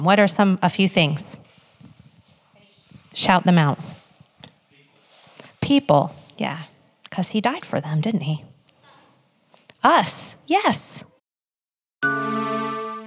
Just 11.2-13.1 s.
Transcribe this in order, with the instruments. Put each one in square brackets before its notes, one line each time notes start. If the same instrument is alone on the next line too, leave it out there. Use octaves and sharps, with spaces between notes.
[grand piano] C#3 [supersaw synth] A3 [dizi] D6 [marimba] F#6